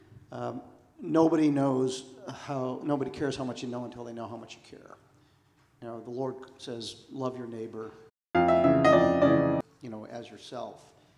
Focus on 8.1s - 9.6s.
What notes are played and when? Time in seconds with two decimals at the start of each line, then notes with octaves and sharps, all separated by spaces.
8.35 F2 F5
8.48 E5
8.64 C#3 E3 E5
8.85 D#5
8.93 F2 D5
9.22 C#3 E3 D5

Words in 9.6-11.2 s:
you know, as yourself.